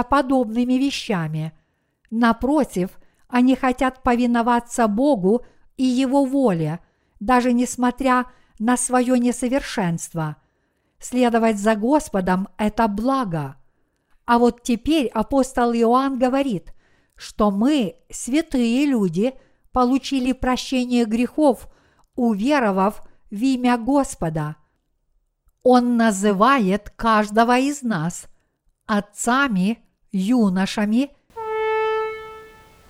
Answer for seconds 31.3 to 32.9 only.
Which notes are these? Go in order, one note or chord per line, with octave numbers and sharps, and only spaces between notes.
A4